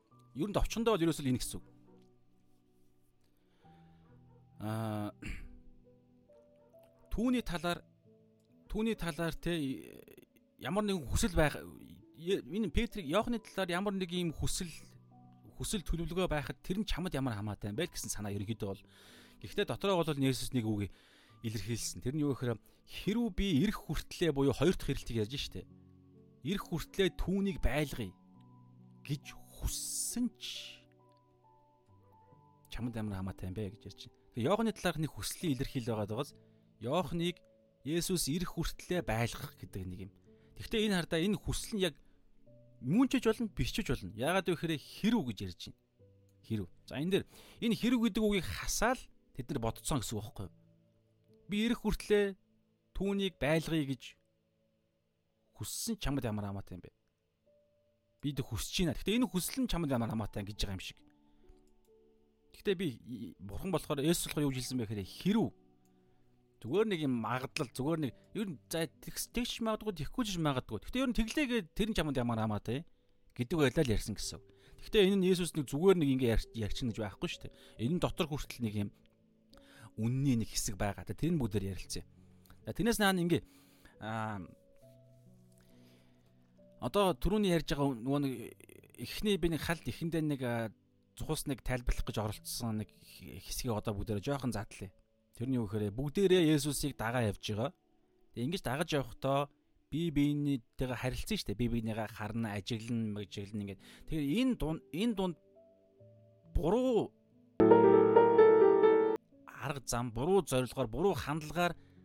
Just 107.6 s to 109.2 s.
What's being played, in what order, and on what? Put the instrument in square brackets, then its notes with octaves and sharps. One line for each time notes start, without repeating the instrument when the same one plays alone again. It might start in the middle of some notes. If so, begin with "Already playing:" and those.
Already playing: [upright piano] A2 F#3 A4
A#4
G4
A4
A#4
A4
G4
A4